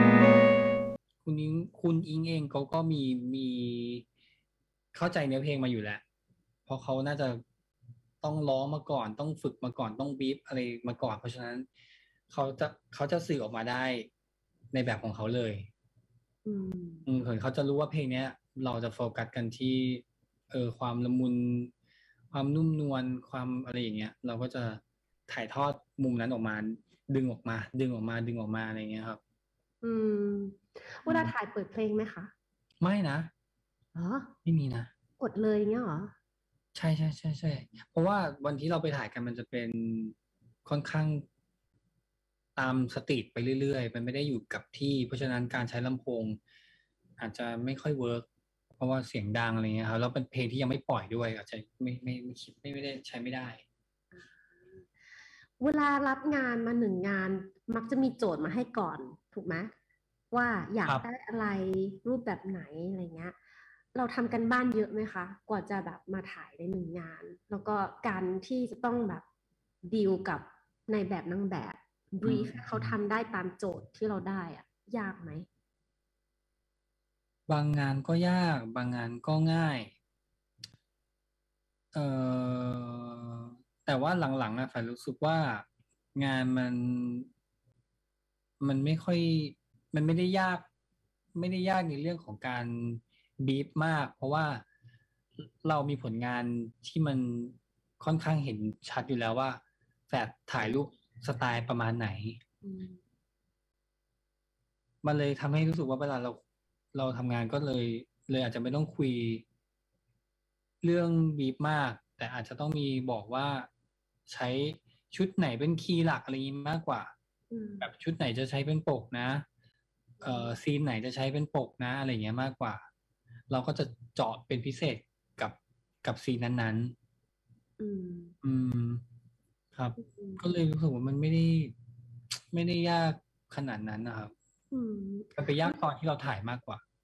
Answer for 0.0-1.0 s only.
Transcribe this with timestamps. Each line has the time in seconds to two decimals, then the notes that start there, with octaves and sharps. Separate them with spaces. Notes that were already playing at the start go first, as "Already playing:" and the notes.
Already playing: A#2 G#3 B3
0.21 C#5